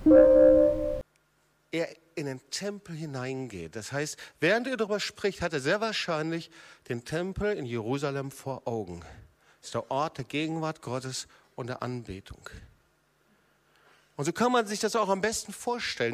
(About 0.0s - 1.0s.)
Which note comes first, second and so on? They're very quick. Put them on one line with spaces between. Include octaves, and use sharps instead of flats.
D#4 C5 D5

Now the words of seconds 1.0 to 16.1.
er in den Tempel hineingeht. Das heißt, während er darüber spricht, hat er sehr wahrscheinlich den Tempel in Jerusalem vor Augen. Das ist der Ort der Gegenwart Gottes und der Anbetung. Und so kann man sich das auch am besten vorstellen.